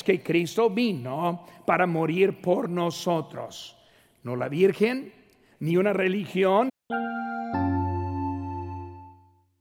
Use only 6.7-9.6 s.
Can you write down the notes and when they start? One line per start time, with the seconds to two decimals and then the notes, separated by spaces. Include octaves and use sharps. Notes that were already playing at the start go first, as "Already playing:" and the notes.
6.90 A#3 F5 G5 F6
7.53 F#2 C#4 F4 A5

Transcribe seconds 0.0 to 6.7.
que Cristo vino para morir por nosotros. No la Virgen, ni una religión,